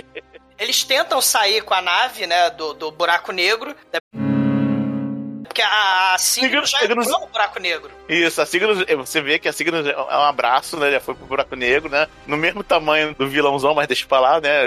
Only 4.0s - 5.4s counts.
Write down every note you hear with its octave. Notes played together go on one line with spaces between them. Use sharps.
G#2 C#3 A3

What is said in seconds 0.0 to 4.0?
Eles tentam sair com a nave, né? Do, do buraco negro, né?